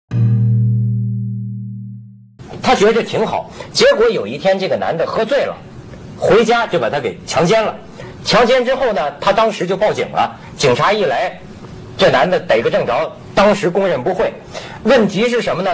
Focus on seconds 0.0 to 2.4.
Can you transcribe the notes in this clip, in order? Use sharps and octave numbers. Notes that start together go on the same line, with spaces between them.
A#2 G3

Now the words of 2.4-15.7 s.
她觉得这挺好。结果有一天这个男的喝醉了，回家就把她给强奸了。强奸之后呢，她当时就报警了。警察一来，这男的逮个正着，当时供认不讳。问题是什么呢？